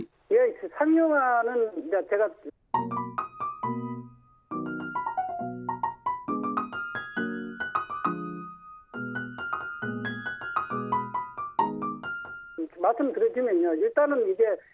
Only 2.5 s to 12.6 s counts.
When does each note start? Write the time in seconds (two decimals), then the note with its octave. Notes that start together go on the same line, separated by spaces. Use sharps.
2.74 B2 A#5
2.77 F#3 A#3
2.91 D6
2.96 B5
3.18 D#6
3.40 D6
3.63 B2 A#3 B5
4.51 D#3 F#3 B3 D6
4.66 F6
4.80 F6
4.95 B5
5.06 A#5
5.17 F#5
5.29 F5
5.39 B2 F#3 B3 F5
5.69 A#5
5.83 A#5
6.06 B5
6.28 D3 G#3 B3 D6
6.43 D6
6.57 D#6
6.73 F6
6.95 G#6
7.16 D3 F#3 A#3 F#6
7.60 F#6
7.75 D#6
7.90 D6
8.05 D3 F3 G#3 D#6
8.94 B2 G#3 B3 F6
9.15 F#6
9.38 F6
9.53 D#6
9.61 F6
9.82 A#2 G#3 B3 F#6
10.05 G#6
10.26 F#6
10.41 F6
10.56 D#6
10.70 B2 G#3 B3 D6
10.92 B5
11.14 B5
11.38 D6
11.59 D#3 G#3 B3 A#5
11.82 D6
12.03 F6
12.25 F6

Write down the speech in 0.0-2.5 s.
예, 상용화는 이제 제가